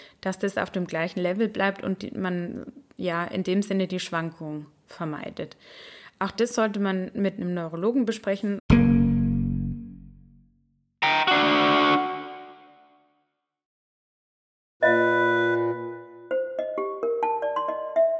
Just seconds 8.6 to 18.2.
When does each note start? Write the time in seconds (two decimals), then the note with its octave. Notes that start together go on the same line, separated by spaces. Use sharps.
8.70 F#1 C#3 A#3
11.03 G5 A#5
11.28 D4 F#4
14.83 A#2 B4 D#5 F5
16.31 C5
16.59 D#5
16.78 G4
17.03 A#4
17.23 A5
17.42 D5
17.56 C6
17.68 D#5
17.96 E5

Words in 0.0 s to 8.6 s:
dass das auf dem gleichen Level bleibt und man ja in dem Sinne die Schwankung vermeidet. Auch das sollte man mit einem Neurologen besprechen,